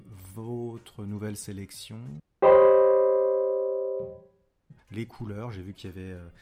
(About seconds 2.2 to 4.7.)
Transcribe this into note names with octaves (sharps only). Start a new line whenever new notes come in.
G4 C5 C#5 D#5 B5